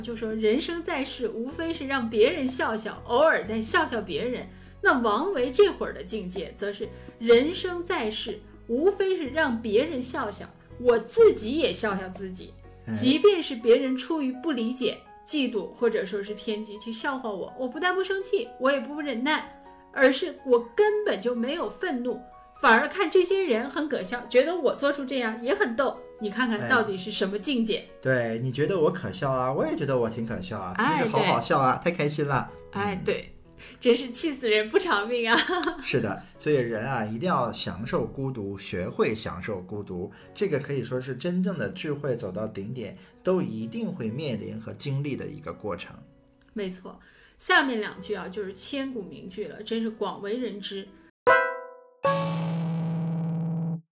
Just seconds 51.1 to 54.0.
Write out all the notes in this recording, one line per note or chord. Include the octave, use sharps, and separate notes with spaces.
B4 C5 E5
D3 E3 C#5 A5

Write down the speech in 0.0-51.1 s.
就说人生在世，无非是让别人笑笑，偶尔再笑笑别人。那王维这会儿的境界，则是人生在世，无非是让别人笑笑，我自己也笑笑自己，即便是别人出于不理解。嫉妒或者说是偏激去笑话我，我不但不生气，我也不忍耐，而是我根本就没有愤怒，反而看这些人很可笑，觉得我做出这样也很逗。你看看到底是什么境界？对你觉得我可笑啊，我也觉得我挺可笑啊，哎，好好笑啊，太开心了。哎，对。真是气死人不偿命啊！是的，所以人啊，一定要享受孤独，学会享受孤独。这个可以说是真正的智慧走到顶点，都一定会面临和经历的一个过程。没错，下面两句啊，就是千古名句了，真是广为人知。